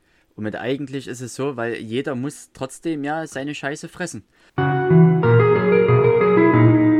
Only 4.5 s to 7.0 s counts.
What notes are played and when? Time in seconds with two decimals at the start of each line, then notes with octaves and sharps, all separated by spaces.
4.58 C#3 F#4
4.90 E3
5.23 A#2 A#4
5.40 G#4
5.56 F#3 G#4
5.72 A#4
5.88 B2 G#4
6.04 A#4
6.21 F#3 G#4
6.37 E4
6.53 A#2 D#4